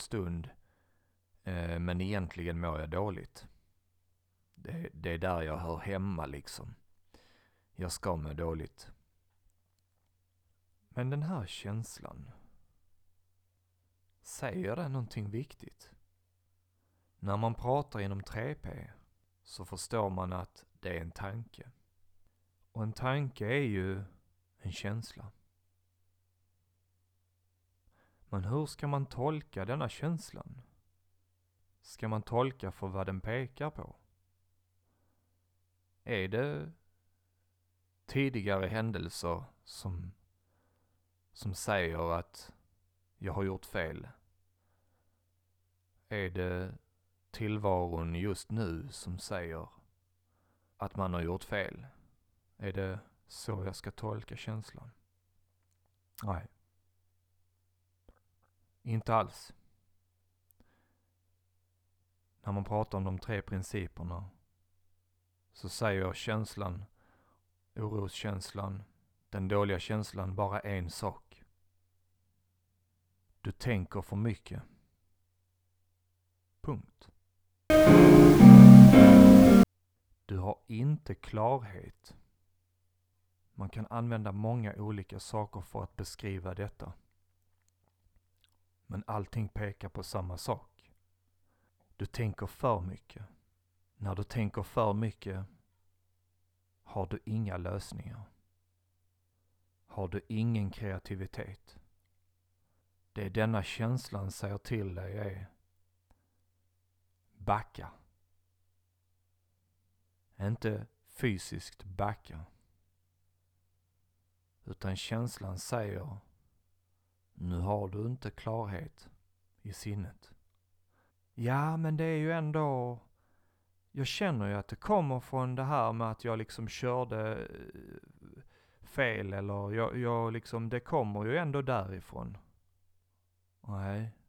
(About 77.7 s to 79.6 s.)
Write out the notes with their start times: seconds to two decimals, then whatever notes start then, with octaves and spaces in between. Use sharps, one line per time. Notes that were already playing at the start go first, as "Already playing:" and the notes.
Already playing: D#4
77.86 F2 D3 F3 G#3
78.39 C3 G3 A#3
78.93 G#2 G3 A#3 C4 D#4
79.46 G3 A#3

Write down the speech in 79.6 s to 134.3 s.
Du har inte klarhet man kan använda många olika saker för att beskriva detta. Men allting pekar på samma sak. Du tänker för mycket. När du tänker för mycket har du inga lösningar. Har du ingen kreativitet. Det denna känslan säger till dig är backa. Inte fysiskt backa. Utan känslan säger, nu har du inte klarhet i sinnet. Ja, men det är ju ändå, jag känner ju att det kommer från det här med att jag liksom körde eh, fel eller jag, jag liksom, det kommer ju ändå därifrån. Nej,